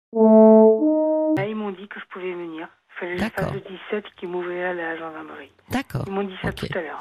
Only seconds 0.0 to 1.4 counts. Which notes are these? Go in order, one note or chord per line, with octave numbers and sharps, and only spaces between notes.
A3
D#4